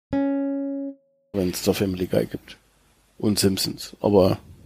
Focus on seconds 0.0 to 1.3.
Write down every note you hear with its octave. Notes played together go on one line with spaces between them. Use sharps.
C#4